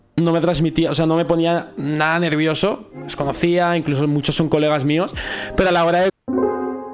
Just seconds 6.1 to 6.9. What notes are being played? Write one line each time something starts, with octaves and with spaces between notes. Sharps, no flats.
C4 F#4 G#4 C5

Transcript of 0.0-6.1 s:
no me transmitía, o sea, no me ponía nada nervioso. Los conocía, incluso muchos son colegas míos. Pero a la hora de